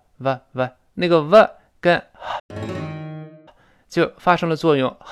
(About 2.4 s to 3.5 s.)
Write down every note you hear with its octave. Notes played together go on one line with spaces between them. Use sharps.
G#2
A2
C4
F#3
D#3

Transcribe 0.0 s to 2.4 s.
v v 那个 v 跟